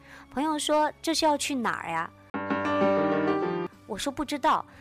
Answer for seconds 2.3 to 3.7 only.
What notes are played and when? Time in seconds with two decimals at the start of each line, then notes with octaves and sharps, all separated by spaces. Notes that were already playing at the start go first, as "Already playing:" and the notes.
2.34 G2
2.50 G2
2.65 D4
2.81 G3
2.97 D#3
3.12 D#3
3.27 G4
3.42 F3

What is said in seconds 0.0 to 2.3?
朋友说：“这是要去哪儿呀？”